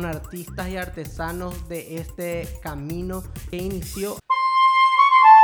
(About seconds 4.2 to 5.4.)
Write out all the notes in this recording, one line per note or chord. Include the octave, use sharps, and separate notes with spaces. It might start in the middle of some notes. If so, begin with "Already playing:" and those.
C6
C#6
C6
A5